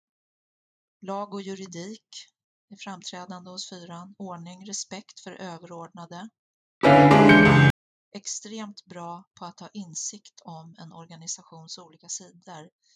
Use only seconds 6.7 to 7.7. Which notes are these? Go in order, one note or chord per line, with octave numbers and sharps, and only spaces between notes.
D3 C#4 E4 G4 B4 F5
G#3 D4 G4
E3 G6 C#7
C#2